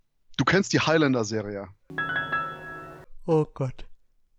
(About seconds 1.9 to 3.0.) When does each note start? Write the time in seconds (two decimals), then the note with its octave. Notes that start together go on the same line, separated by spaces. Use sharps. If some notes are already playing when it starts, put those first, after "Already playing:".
Already playing: D#3 F#3 C#4
1.98 E6 G#6
2.09 F#6
2.16 E6 G#6
2.32 E6 G#6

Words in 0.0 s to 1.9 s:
du kennst die Highlander-Serie.